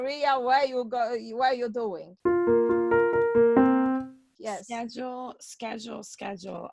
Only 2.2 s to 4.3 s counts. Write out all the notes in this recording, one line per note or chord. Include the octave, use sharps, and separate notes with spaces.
F4
A#3
F4
A#4
A#4
A#3
C4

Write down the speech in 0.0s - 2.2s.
real where you go, where you're doing.